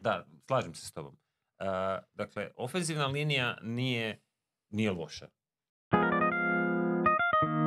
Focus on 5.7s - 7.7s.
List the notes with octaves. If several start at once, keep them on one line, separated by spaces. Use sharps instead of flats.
F3 G#3 B3 G#4
A#4
D5
D#5
F5
D#5
F5
D#5
D#3 A#3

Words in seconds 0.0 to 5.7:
Da. slažem se s tobom. Uh, dakle, ofenzivna linija nije, nije loša.